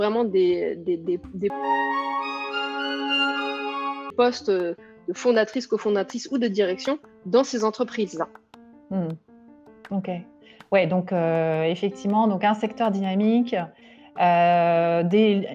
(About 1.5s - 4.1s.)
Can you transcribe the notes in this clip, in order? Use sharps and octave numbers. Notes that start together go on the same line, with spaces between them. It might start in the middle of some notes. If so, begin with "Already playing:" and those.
Already playing: C#4 G#4
A#5
C#6
C#4 G#4 D#6
F6
F#6
F6
D#6
C#6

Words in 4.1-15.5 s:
postes de fondatrice, cofondatrice ou de direction dans ces entreprises-là. Hmm. Ok. Ouais, donc euh, effectivement, donc un secteur dynamique euh, des,